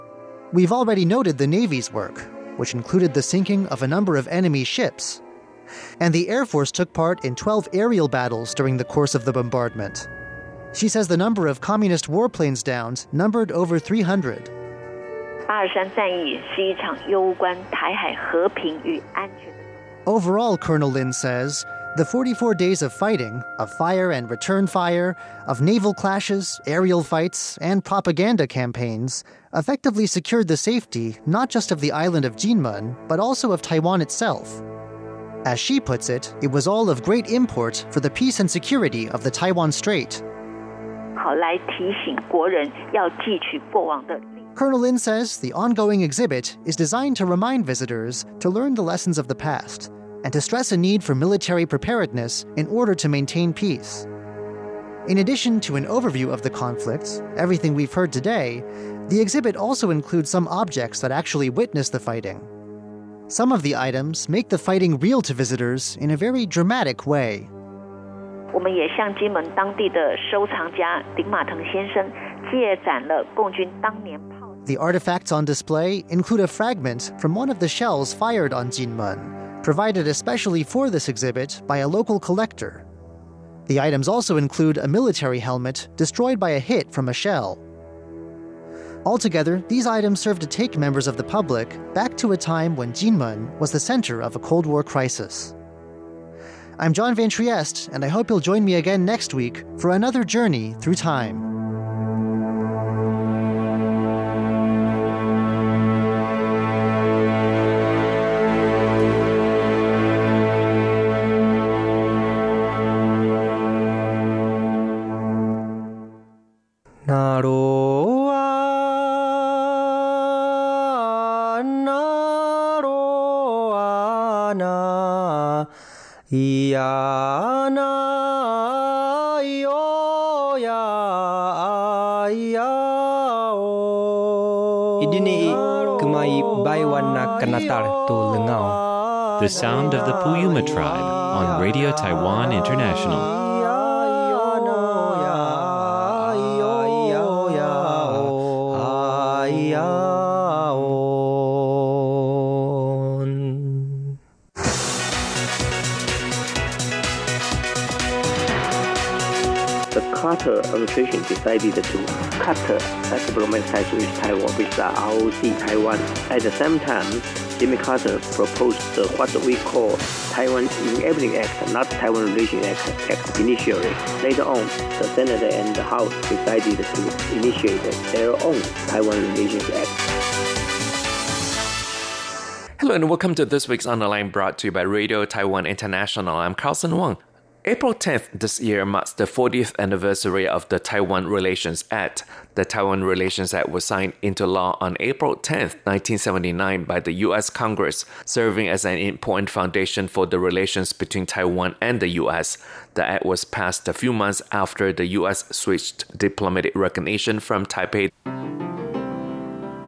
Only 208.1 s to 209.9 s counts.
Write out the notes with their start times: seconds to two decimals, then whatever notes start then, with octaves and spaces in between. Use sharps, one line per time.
208.26 C3 G3
208.42 D3 E3
208.60 C3 F3
208.77 D2 A#3
208.94 G3 C4
209.11 E3
209.28 C3
209.45 D2
209.62 G3